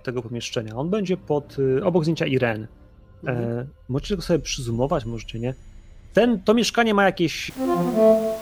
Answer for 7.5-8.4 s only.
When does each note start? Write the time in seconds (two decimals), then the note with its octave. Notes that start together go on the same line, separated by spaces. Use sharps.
7.57 C4
7.66 F4
7.75 F3
7.84 B3
7.93 A3